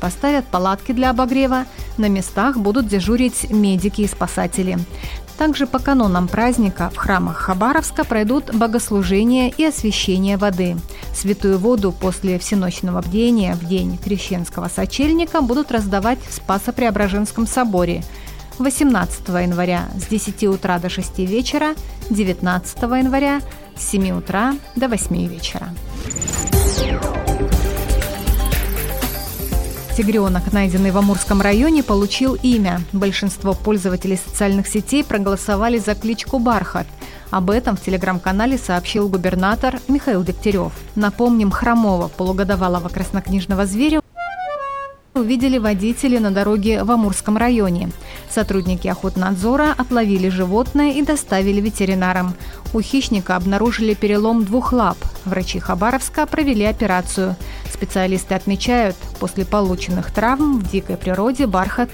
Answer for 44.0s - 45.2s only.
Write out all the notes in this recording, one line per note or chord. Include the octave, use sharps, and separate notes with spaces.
F5
G5
F#5
D5
C#5